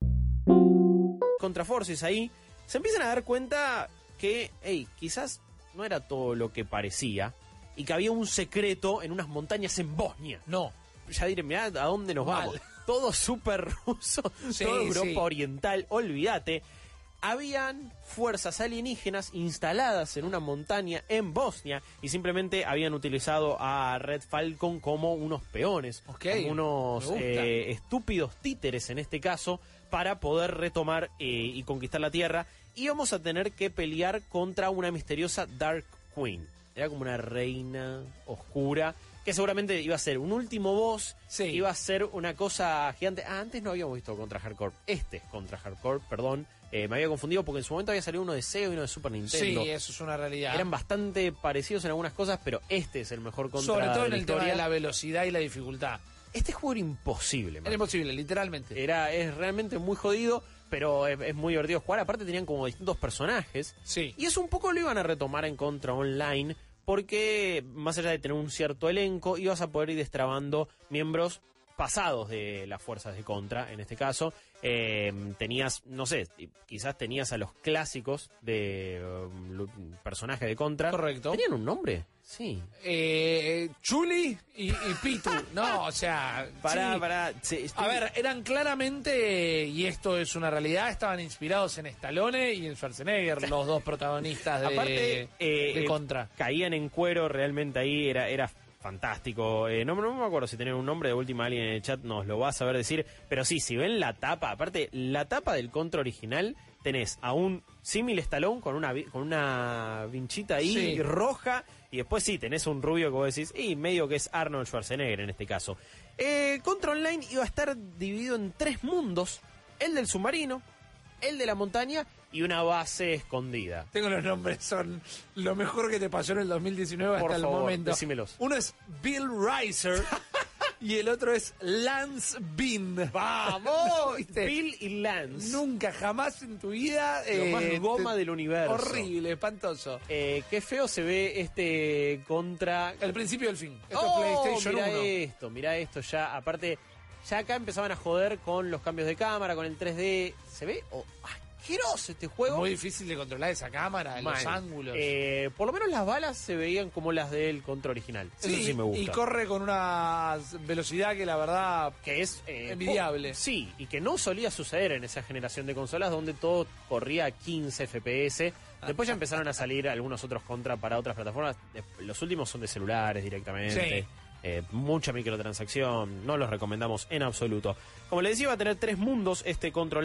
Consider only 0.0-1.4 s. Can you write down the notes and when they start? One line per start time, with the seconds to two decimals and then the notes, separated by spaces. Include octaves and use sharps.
0.02 B1
0.47 F#3 C4 F4 F#4
1.22 B4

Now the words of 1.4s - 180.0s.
Contra Forces ahí, se empiezan a dar cuenta que, hey, quizás no era todo lo que parecía, y que había un secreto en unas montañas en Bosnia. No. Ya diré, mirá a dónde nos Mal. vamos. Todo súper ruso, Sí, todo Europa sí. Oriental, olvídate. Habían fuerzas alienígenas instaladas en una montaña en Bosnia y simplemente habían utilizado a Red Falcon como unos peones, unos eh, estúpidos títeres en este caso, para poder retomar eh, y conquistar la Tierra. Y vamos a tener que pelear contra una misteriosa Dark Queen. Era como una reina oscura que seguramente iba a ser un último boss, Sí. iba a ser una cosa gigante. Ah, antes no habíamos visto contra Hardcore. Este es contra Hardcore, perdón. Eh, me había confundido porque en su momento había salido uno de Sega y uno de Super Nintendo. Sí, eso es una realidad. Eran bastante parecidos en algunas cosas, pero este es el mejor contra Sobre todo en el tema de la velocidad y la dificultad. Este juego era imposible, man. Era imposible, literalmente. Era, es realmente muy jodido, pero es, es muy divertido jugar. Aparte tenían como distintos personajes. Sí. Y eso un poco lo iban a retomar en contra online, porque más allá de tener un cierto elenco, ibas a poder ir destrabando miembros pasados de las fuerzas de contra, en este caso. Eh, tenías, no sé, quizás tenías a los clásicos de um, personajes de contra. Correcto. ¿Tenían un nombre? Sí. Eh, Chuli y, y Pitu. No, o sea. Pará, sí. pará. sí, estoy- A ver, eran claramente, y esto es una realidad, estaban inspirados en Stallone y en Schwarzenegger, los dos protagonistas de, Aparte, eh, de eh, Contra. caían en cuero realmente ahí, era, era fantástico. Eh, no, no me acuerdo si tenían un nombre de última alguien en el chat, nos lo va a saber decir. Pero sí, si ven la tapa, aparte, la tapa del contra original, tenés a un símil Stallone con una, con una vinchita ahí Sí. roja. Y después sí, tenés un rubio que vos decís, y medio que es Arnold Schwarzenegger en este caso. Eh, Contra Online iba a estar dividido en tres mundos: el del submarino, el de la montaña y una base escondida. Tengo los nombres, son lo mejor que te pasó en el 2019 Por hasta el favor, momento. decímelos. Uno es Bill Reiser y el otro es Lance Bean. ¡Vamos! ¿Viste? Bill y Lance. Nunca, jamás en tu vida. Lo más eh, goma del universo. Horrible, espantoso. Eh, qué feo se ve este contra. El principio del fin. Esto Oh, es PlayStation mirá 1. esto, mirá esto ya. Aparte, ya acá empezaban a joder con los cambios de cámara, con el 3D. ¿Se ve? Oh, asqueroso este juego. Muy difícil de controlar esa cámara, Mal. los ángulos. Eh, por lo menos las balas se veían como las del contra original. Eso sí me gusta. Y corre con una velocidad que la verdad. que es eh, Envidiable. Sí, y que no solía suceder en esa generación de consolas donde todo corría a 15 FPS. Después ya empezaron a salir algunos otros contra para otras plataformas. Los últimos son de celulares directamente. Sí. Eh, mucha microtransacción, no los recomendamos en absoluto. Como le decía, va a tener tres mundos este Control